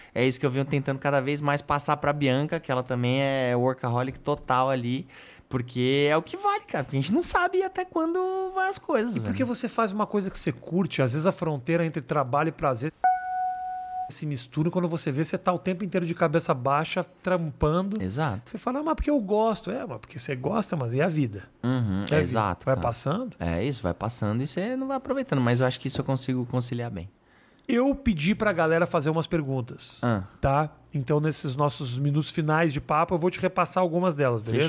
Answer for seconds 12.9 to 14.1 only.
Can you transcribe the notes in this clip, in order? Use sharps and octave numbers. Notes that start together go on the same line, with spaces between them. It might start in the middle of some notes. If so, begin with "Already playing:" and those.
F#5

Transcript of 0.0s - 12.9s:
é isso que eu venho tentando cada vez mais passar pra Bianca, que ela também é workaholic total ali. Porque é o que vale, cara. Porque a gente não sabe até quando vai as coisas. E porque velho. você faz uma coisa que você curte, às vezes a fronteira entre trabalho e prazer